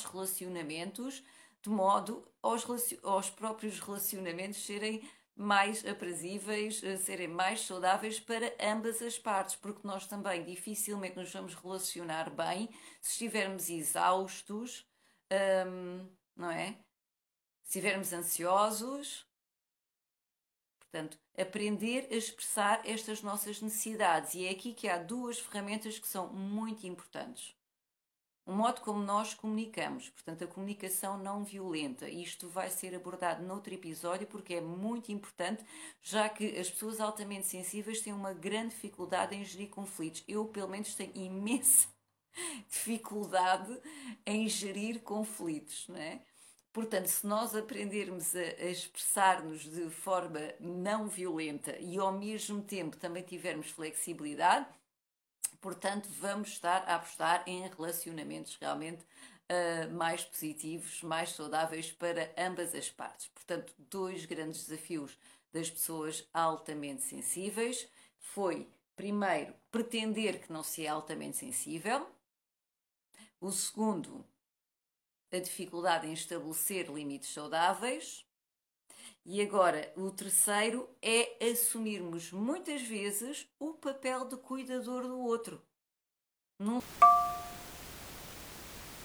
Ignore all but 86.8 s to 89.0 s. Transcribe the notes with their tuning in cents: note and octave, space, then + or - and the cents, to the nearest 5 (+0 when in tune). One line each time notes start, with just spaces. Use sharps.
F5 +15 D6 -5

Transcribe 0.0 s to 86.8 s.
relacionamentos, de modo aos, aos próprios relacionamentos serem mais aprazíveis, serem mais saudáveis para ambas as partes, porque nós também dificilmente nos vamos relacionar bem se estivermos exaustos, um, não é? Se estivermos ansiosos, portanto, aprender a expressar estas nossas necessidades. E é aqui que há duas ferramentas que são muito importantes. O modo como nós comunicamos, portanto, a comunicação não violenta. Isto vai ser abordado noutro episódio porque é muito importante, já que as pessoas altamente sensíveis têm uma grande dificuldade em gerir conflitos. Eu, pelo menos, tenho imensa dificuldade em gerir conflitos, não é? Portanto, se nós aprendermos a, expressar-nos de forma não violenta e ao mesmo tempo também tivermos flexibilidade, portanto, vamos estar a apostar em relacionamentos realmente uh, mais positivos, mais saudáveis para ambas as partes. Portanto, dois grandes desafios das pessoas altamente sensíveis foi, primeiro, pretender que não se é altamente sensível. O segundo, a dificuldade em estabelecer limites saudáveis. E agora, o terceiro é assumirmos muitas vezes o papel de cuidador do outro. Num